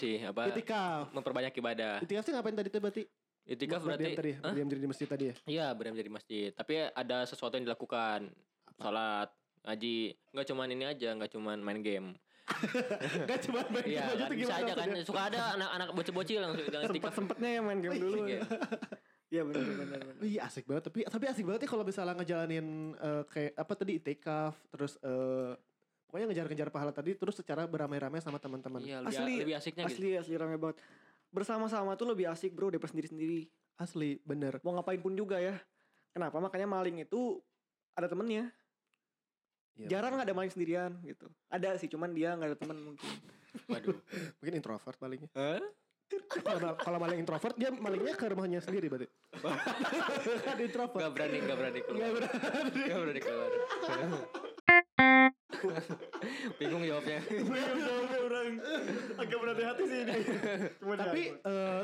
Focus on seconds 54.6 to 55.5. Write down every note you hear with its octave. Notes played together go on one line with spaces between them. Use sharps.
F4
C4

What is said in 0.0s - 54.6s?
sih apa? Itikaf. Memperbanyak ibadah. Itikaf sih ngapain tadi tuh berarti? Itikaf berarti tadi, Hah? berdiam diri di masjid tadi ya. Iya, berdiam di masjid. Tapi ada sesuatu yang dilakukan. Salat, ngaji. Nggak cuman ini aja, nggak cuman main game. Gak cuma main Iya, game aja kan bisa aja kan. Suka ada anak-anak bocil-bocil yang Sempet sempetnya ya main game dulu. Iya. Iya benar benar benar. Iya asik banget tapi tapi asik banget ya kalau misalnya ngejalanin eh, kayak apa tadi itikaf terus eh pokoknya ngejar-ngejar pahala tadi terus secara beramai-ramai sama teman-teman. Iya, lebih, Asli lebih asiknya gitu. Asli asli rame banget. Bersama-sama tuh lebih asik bro daripada sendiri-sendiri. Asli bener. Mau ngapain pun juga ya. Kenapa? Makanya maling itu ada temennya. Iya, Jarang ada maling sendirian gitu. Ada sih cuman dia nggak ada teman mungkin. Waduh. Mungkin introvert malingnya. Hah? Kalau kalau maling introvert dia malingnya ke rumahnya sendiri berarti. kan introvert. Gak berani, gak berani keluar. Gak berani. Gak berani keluar.